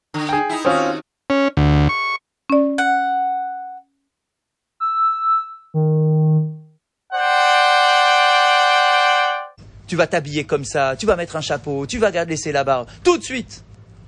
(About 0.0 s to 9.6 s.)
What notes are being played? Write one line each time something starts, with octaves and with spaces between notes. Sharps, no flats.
D3
G#4 G5
D#4 E4
D#2 C4 C#4 F4 F#4
C#4
D2
C#6
C#4 D5
F#5
E6
D#3
C5 D5 F#5 G5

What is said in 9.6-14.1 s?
Tu vas t'habiller comme ça, tu vas mettre un chapeau, tu vas laisser la barbe, tout de suite.